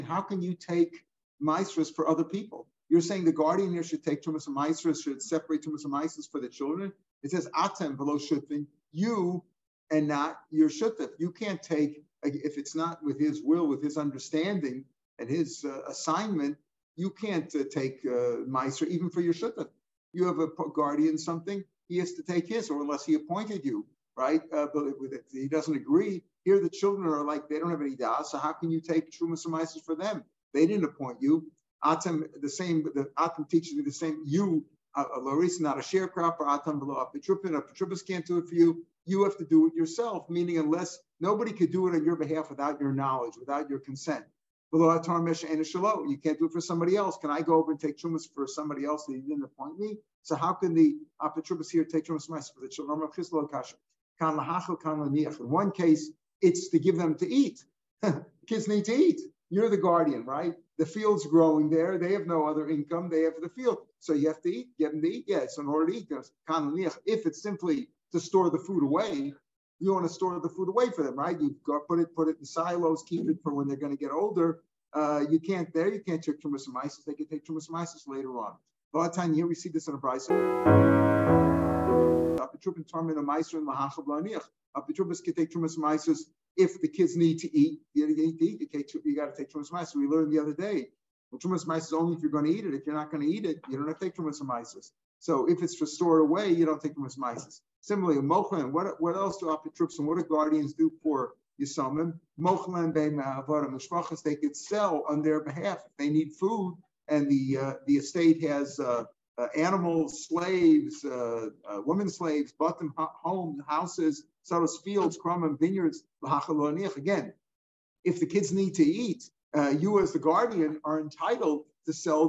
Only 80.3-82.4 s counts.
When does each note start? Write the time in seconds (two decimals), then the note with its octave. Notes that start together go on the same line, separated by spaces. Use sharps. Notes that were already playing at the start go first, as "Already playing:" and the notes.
Already playing: F#3 E4 G#4 B4
80.66 G#2 E3 C#4
81.26 E2 E3 C#4 E4
81.87 E3 B3 F#4